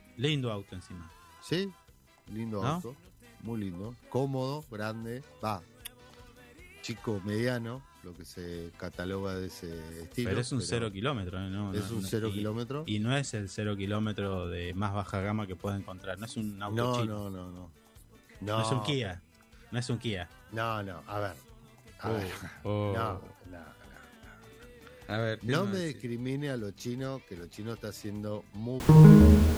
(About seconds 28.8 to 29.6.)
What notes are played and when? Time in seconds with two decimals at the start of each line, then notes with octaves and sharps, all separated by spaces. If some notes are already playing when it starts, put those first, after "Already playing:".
28.89 D#3
29.05 G#3
29.20 D#2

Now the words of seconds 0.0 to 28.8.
Lindo auto encima. Sí, lindo ¿No? auto. Muy lindo. Cómodo, grande. Va. Chico, mediano, lo que se cataloga de ese estilo. pero es un cero kilómetro, ¿eh? No, Es no, un no. cero Y- kilómetro. Y no es el cero kilómetro de más baja gama que pueda encontrar. No es un auto No, chino. no, no, no. No, es un Kia. No es un Kia. No, no, a ver. A Oh, ver. oh. No, no, A ver, ¿qué No me discrimine a los chinos, que los chinos está haciendo muy